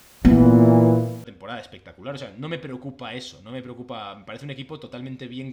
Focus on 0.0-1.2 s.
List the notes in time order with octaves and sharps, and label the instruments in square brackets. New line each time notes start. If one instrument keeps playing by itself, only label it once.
[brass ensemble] A#2 E3 [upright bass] B3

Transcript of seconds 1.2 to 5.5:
temporada espectacular. O sea, no me preocupa eso, no me preocupa. Me parece un equipo totalmente bien